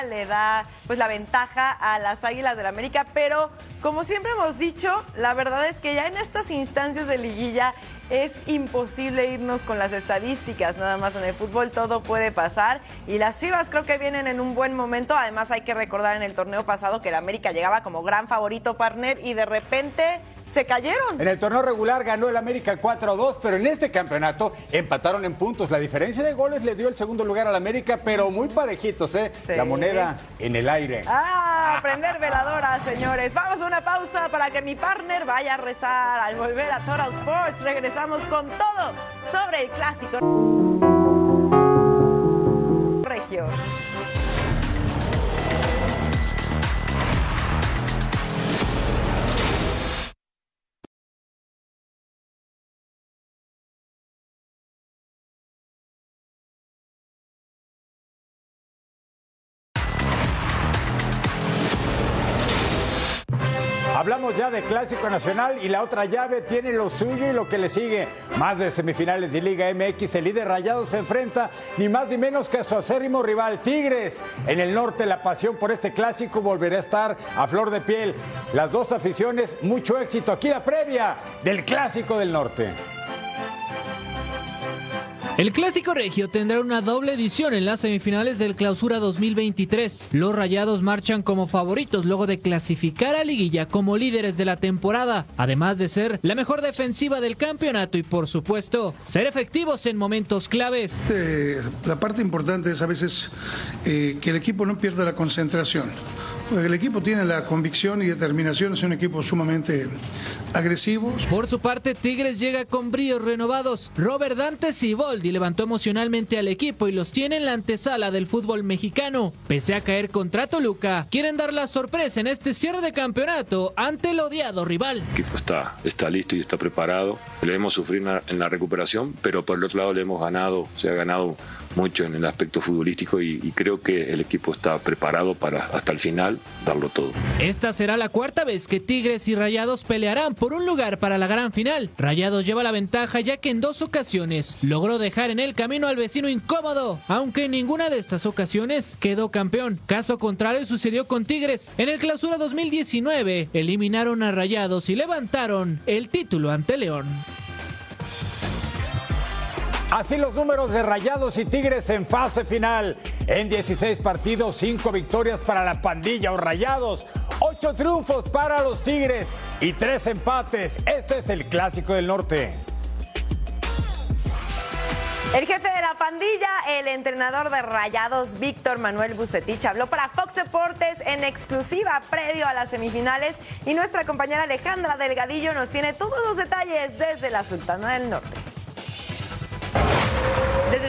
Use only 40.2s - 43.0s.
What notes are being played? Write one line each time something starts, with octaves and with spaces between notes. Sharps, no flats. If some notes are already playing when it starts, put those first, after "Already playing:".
Already playing: D#3 D#4 F4
A3
F#3
F2 E4 F#4
F2
F2
C#3 F#4 G#4
D2
D2
E3
D2
E3